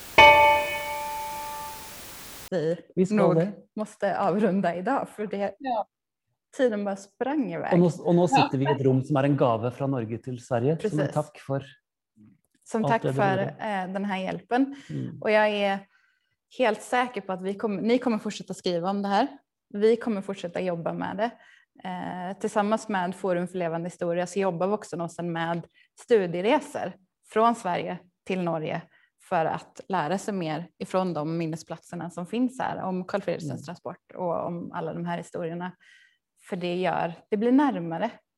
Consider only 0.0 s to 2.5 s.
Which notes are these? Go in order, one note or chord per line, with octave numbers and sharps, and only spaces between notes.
D5 A5 C#7 D#7 F#7